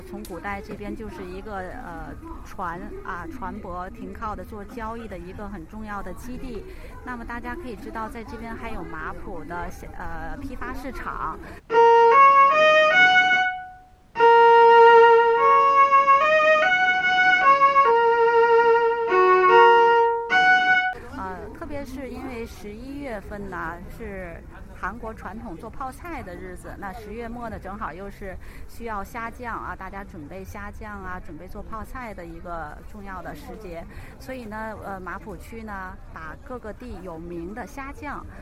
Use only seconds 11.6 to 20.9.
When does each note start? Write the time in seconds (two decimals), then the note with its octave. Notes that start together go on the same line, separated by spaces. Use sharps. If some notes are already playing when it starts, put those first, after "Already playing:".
11.71 A#4
12.12 C#5
12.53 D#5
12.93 F#5
14.16 A#4
15.39 C#5
16.21 D#5
16.62 F#5
17.03 F#5
17.44 C#5
17.85 A#4
19.08 F#4
19.49 A#4
20.31 F#5